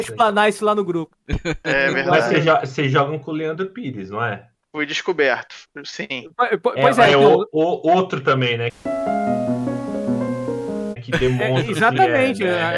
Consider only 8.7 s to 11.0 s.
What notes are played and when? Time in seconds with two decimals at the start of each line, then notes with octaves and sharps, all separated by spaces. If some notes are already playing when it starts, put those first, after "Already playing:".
8.85 C#4 E5
9.06 G#3 F5
9.27 B2 D#5
9.47 B2
9.67 C#4 C#5
9.88 G#3
9.94 C#5
10.07 B2
10.21 C5
10.28 B2
10.48 C#4 A#4
10.68 G#3